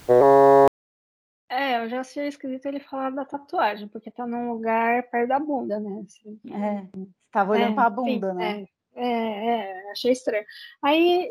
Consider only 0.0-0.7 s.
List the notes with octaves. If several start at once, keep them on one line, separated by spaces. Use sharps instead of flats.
B2
C#3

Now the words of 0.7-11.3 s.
É, eu já achei esquisito ele falar da tatuagem, porque tá num lugar perto da bunda, né? Assim, é. Tava olhando é, para a bunda, né? É, é, é, achei estranho. Aí,